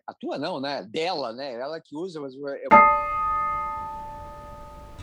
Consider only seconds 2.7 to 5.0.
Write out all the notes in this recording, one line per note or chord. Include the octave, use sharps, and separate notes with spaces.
D5 A5 D#6 C7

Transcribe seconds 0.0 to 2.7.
a tua não, né? Dela, né? Ela que usa, mas é